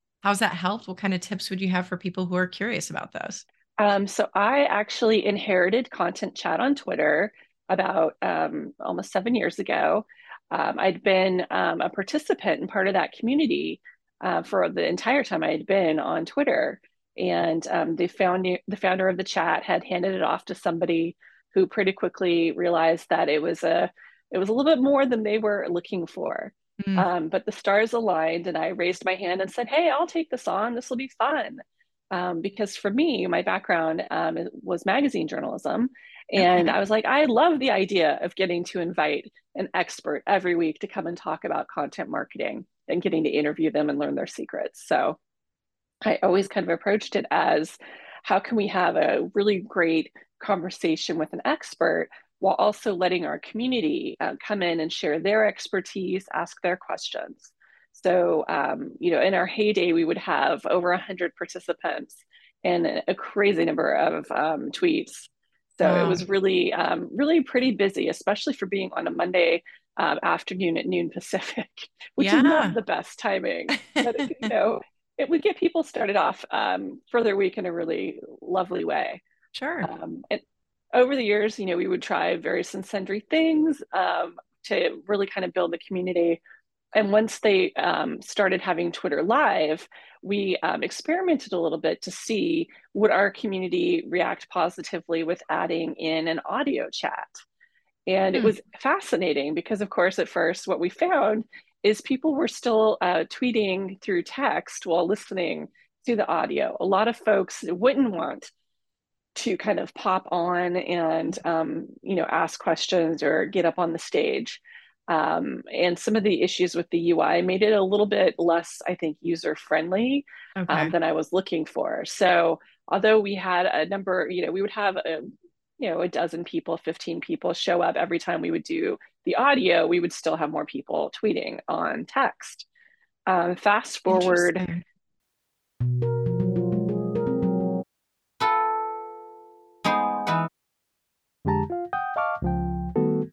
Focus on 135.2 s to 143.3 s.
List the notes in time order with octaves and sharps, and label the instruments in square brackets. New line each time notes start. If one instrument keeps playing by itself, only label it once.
[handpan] B2
A#4
F3
F#3
F4
G#3
G#4
A#4
C4
F#3
F3
[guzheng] F4 A4 B4
G#3 B3 D#4 C5
E3 D#4 B4 F#5
[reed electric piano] F2 D3 G#3 G4 A5 A#5
F4 F5
F#5 G5 D#6 G6
D#5 F5 A5 C#6 D6 F6
C#2 F3 G5
D#3 G3 A3 B3 F#4 A4